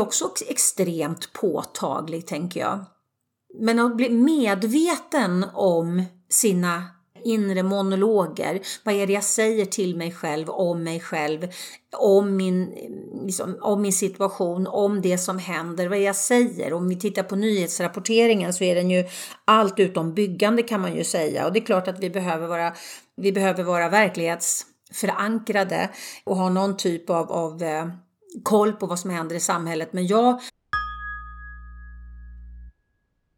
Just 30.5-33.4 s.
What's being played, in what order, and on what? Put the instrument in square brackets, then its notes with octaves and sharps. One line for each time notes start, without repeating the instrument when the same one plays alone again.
[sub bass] A#1 [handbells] D#6 [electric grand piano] G#6